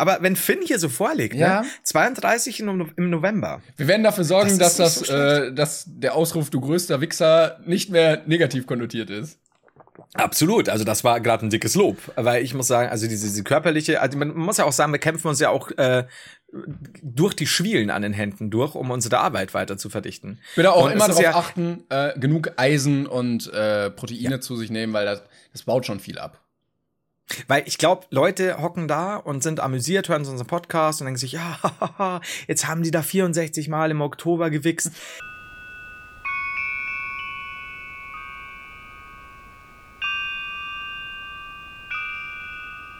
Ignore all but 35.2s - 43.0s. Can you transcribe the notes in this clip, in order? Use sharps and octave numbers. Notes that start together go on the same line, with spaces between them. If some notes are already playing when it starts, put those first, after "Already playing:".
Already playing: D#6 F#6 E7
C#6 F#6 C#7 D#7
D7 E7
D7 E7
E7 F#7
D#6 G6
D6 G6 D#7 F7
D#6 F#6 D7 E7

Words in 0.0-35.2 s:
Aber wenn Finn hier so vorlegt, ne? ja. ne? 32 im, im November. Wir werden dafür sorgen, das dass das, so äh, dass der Ausruf du größter Wichser nicht mehr negativ konnotiert ist. Absolut, also das war gerade ein dickes Lob, weil ich muss sagen, also diese, diese körperliche, also man muss ja auch sagen, wir kämpfen uns ja auch äh, durch die Schwielen an den Händen durch, um unsere Arbeit weiter zu verdichten. Bitte auch und immer darauf ja achten, äh, genug Eisen und äh, Proteine ja. zu sich nehmen, weil das, das baut schon viel ab. Weil ich glaube, Leute hocken da und sind amüsiert, hören unseren Podcast und denken sich, ja, jetzt haben die da 64 Mal im Oktober gewichst.